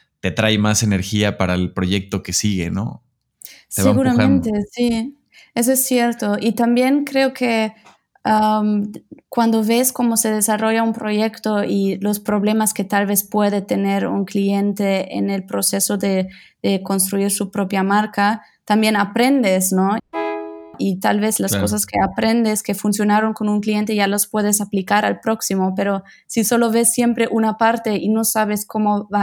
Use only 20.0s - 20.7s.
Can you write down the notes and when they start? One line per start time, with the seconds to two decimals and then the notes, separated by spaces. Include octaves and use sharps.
20.14 E4 G#4